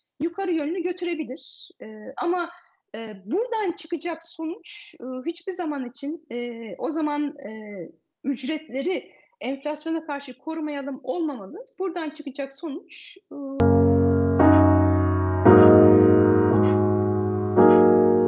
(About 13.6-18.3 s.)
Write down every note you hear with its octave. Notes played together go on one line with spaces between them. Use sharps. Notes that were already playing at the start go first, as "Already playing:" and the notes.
Already playing: F#2 C#3 A#3
F#2 F#3 D#4 F#4
G#2 F#3 A#3 D#4
G#2 G#3 F#4
F#3 A#3 D#4 G#4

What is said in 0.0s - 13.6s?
yukarı yönlü götürebilir. E, ama e, buradan çıkacak sonuç e, hiçbir zaman için e, o zaman e, ücretleri enflasyona karşı korumayalım olmamalı. Buradan çıkacak sonuç e,